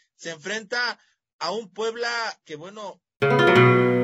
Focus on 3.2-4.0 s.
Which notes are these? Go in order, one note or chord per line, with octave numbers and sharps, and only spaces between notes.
C#3
B3
F4
F#3
B2